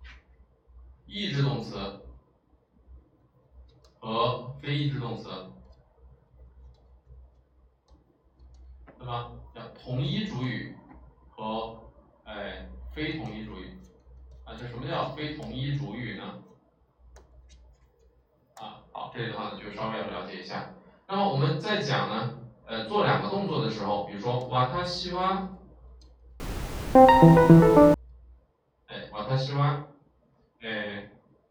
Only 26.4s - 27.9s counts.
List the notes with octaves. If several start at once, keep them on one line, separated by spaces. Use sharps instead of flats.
C4
A#5
E3
B4
E3
A4
D4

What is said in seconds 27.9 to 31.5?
哎，瓦塔西哇，哎，